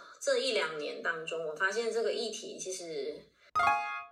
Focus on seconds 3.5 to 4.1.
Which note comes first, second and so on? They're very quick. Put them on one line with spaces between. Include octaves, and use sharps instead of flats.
D#6 F5 C#6 G#5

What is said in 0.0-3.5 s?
这一两年当中，我发现这个议题其实